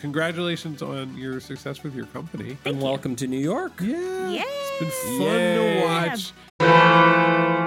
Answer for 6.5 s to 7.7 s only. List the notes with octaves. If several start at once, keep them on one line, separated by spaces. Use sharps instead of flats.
E3 F3 A3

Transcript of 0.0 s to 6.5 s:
Congratulations on your success with your company. and welcome to New York. Yeah. Yay. It's been fun Yay. to watch.